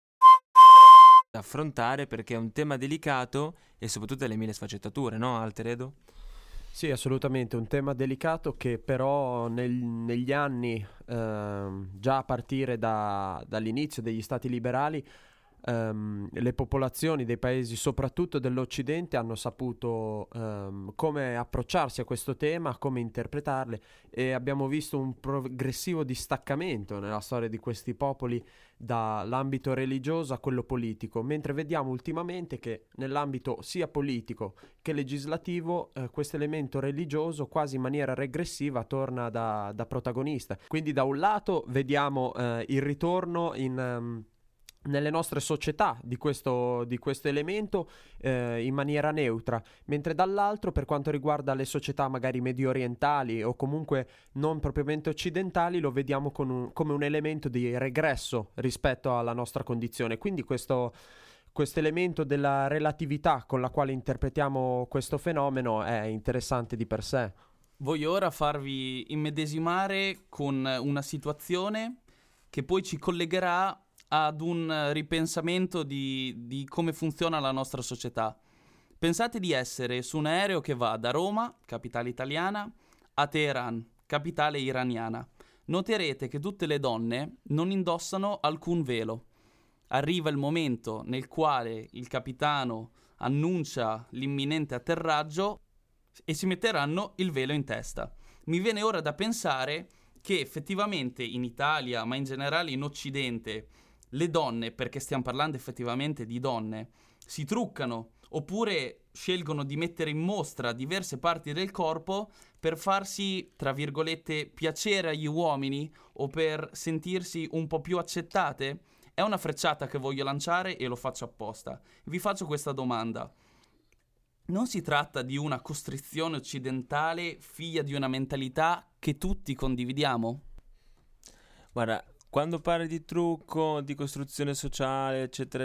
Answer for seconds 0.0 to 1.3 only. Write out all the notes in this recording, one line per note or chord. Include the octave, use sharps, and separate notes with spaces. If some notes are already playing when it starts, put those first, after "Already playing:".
C6
C6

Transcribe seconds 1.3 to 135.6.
affrontare perché è un tema delicato e soprattutto le mille sfaccettature, no Alteredo? Sì, assolutamente, un tema delicato che però nel, negli anni, eh, già a partire da, dall'inizio degli stati liberali, ehm, le popolazioni dei paesi, soprattutto dell'Occidente, hanno saputo ehm, come approcciarsi a questo tema, come interpretarle e abbiamo visto un progressivo distaccamento nella storia di questi popoli dall'ambito religioso a quello politico, mentre vediamo ultimamente che nell'ambito sia politico che legislativo eh, questo elemento religioso quasi in maniera regressiva torna da, da protagonista. Quindi da un lato vediamo eh, il ritorno in... Um, nelle nostre società di questo, di questo elemento eh, in maniera neutra, mentre dall'altro per quanto riguarda le società magari medio orientali o comunque non propriamente occidentali lo vediamo un, come un elemento di regresso rispetto alla nostra condizione. Quindi questo elemento della relatività con la quale interpretiamo questo fenomeno è interessante di per sé. Voglio ora farvi immedesimare con una situazione che poi ci collegherà ad un ripensamento di, di come funziona la nostra società. Pensate di essere su un aereo che va da Roma, capitale italiana, a Teheran, capitale iraniana. Noterete che tutte le donne non indossano alcun velo. Arriva il momento nel quale il capitano annuncia l'imminente atterraggio e si metteranno il velo in testa. Mi viene ora da pensare che effettivamente in Italia, ma in generale in Occidente, le donne, perché stiamo parlando effettivamente di donne, si truccano oppure scelgono di mettere in mostra diverse parti del corpo per farsi, tra virgolette, piacere agli uomini o per sentirsi un po' più accettate? È una frecciata che voglio lanciare e lo faccio apposta. Vi faccio questa domanda. Non si tratta di una costrizione occidentale figlia di una mentalità che tutti condividiamo? Guarda, quando parli di trucco, di costruzione sociale, eccetera,